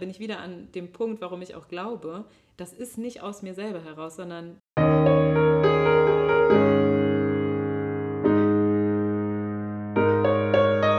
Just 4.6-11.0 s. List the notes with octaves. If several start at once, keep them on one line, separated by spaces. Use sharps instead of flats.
D#2 D#3 C#4 D#5
C#5
A#4
G#4
A#4
G#4
A#4
G#2 D#3 G#3 C#4 G#4
G#2 G#3 D#4
G#2 G#3 D#4 A#4
C#5
C#5
D#5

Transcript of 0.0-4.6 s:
bin ich wieder an dem Punkt, warum ich auch glaube, das ist nicht aus mir selber heraus, sondern